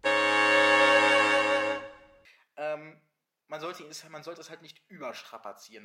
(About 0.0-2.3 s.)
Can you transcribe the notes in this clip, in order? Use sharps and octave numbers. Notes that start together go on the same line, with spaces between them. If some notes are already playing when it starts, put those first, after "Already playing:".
G#2 C#4 C#5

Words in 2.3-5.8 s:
Ähm, man sollte, man sollte es halt nicht überstrapazieren.